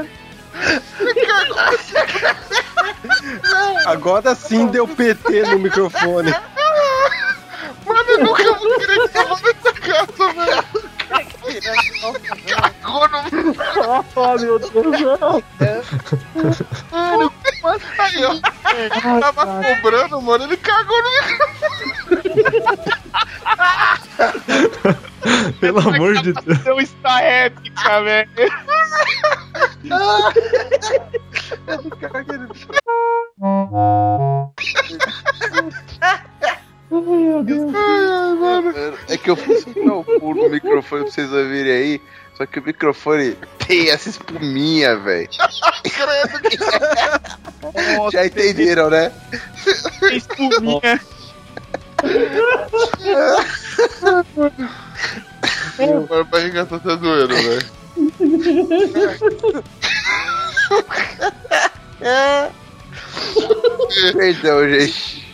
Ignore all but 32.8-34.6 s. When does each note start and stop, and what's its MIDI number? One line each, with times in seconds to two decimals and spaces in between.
32.88 33.20 70
33.40 33.62 55
33.69 34.16 44
34.18 34.41 49